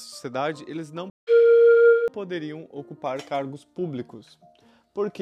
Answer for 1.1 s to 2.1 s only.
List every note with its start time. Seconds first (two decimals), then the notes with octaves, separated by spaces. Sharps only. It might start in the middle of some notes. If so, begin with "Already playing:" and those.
1.28 A#4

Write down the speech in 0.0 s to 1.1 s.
sociedade, eles não